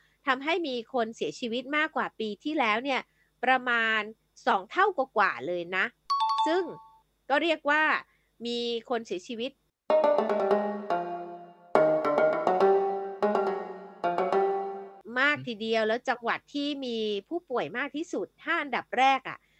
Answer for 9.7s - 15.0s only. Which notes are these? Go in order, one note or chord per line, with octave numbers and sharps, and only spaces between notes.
D#4
D4
A3
G#3
G3
G#3
F3
D#3
D3
D#3
E3
F#3
G3
G#3
G3
F#3
F3
F#3
G3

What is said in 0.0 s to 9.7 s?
ทำให้มีคนเสียชีวิตมากกว่าปีที่แล้วเนี่ยประมาณ 2 เท่ากว่าเลยนะ ซึ่งก็เรียกว่ามีคนเสียชีวิต